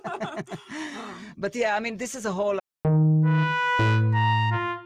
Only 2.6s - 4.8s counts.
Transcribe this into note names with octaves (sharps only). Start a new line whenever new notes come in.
D#3
B4
A2
A#5
F4